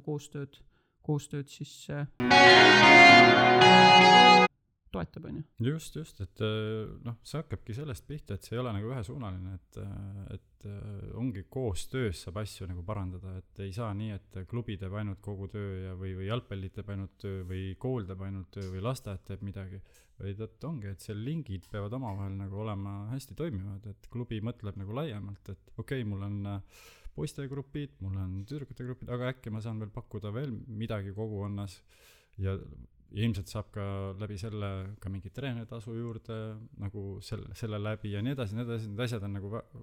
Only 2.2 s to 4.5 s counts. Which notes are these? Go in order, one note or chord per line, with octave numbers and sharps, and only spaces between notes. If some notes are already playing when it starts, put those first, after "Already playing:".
Already playing: B2
C#4 F#4
F4
G#3 D#4
C#4 F4
B2
F#4
F#3 G#4
F#3
G#4
B3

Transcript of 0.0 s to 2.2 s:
koostööd, koostööd siis